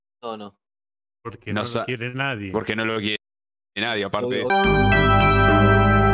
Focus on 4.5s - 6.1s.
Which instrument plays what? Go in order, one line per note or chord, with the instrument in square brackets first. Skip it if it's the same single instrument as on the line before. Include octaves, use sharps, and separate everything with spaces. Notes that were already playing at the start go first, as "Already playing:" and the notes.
Already playing: [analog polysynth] G3 G5
G#1 G5
G#1 E5
G#1 G5
G#2